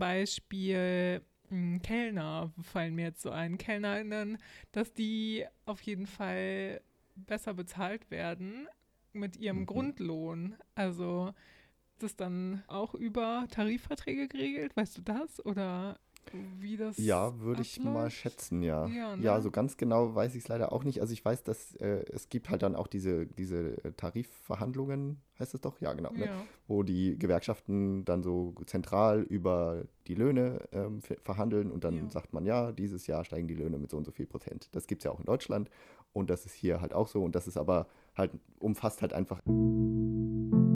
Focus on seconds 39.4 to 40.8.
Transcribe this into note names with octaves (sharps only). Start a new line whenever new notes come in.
C2 B2 A3 E4
C3 F3 A3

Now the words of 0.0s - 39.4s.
Beispiel mh, Kellner fallen mir jetzt so ein, KellnerInnen, dass die auf jeden Fall besser bezahlt werden mit ihrem Mhm. Grundlohn. Also ist das dann auch über Tarifverträge geregelt? Weißt du das? Oder wie das Ja, würde ich mal schätzen, ja. Ja, Ja, ne? so ganz genau weiß ich es leider auch nicht. Also ich weiß, dass äh, es gibt halt dann auch diese, diese äh, Tarifverhandlungen, heißt es doch? Ja, genau. Ne? Ja. Wo die Gewerkschaften dann so zentral über die Löhne ähm, ver- verhandeln und dann Ja. sagt man, ja, dieses Jahr steigen die Löhne mit so und so viel Prozent. Das gibt es ja auch in Deutschland und das ist hier halt auch so und das ist aber halt, umfasst halt einfach